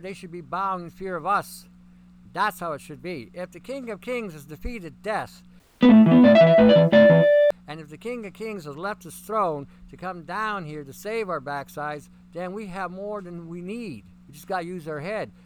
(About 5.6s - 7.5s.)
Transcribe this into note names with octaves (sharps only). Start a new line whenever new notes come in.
B3
A2 A3
E3
B3
A2 D5
E5
E3
E5
A2 B4
D5
E3
A2 D5
E3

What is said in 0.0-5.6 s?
They should be bowing in fear of us. That's how it should be. If the King of Kings has defeated death,